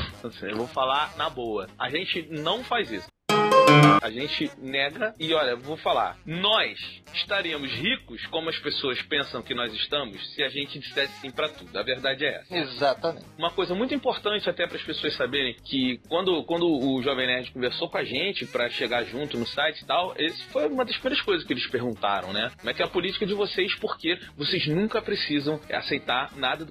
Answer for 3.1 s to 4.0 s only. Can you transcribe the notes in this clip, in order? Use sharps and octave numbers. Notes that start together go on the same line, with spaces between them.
G#3
C5
D3
G2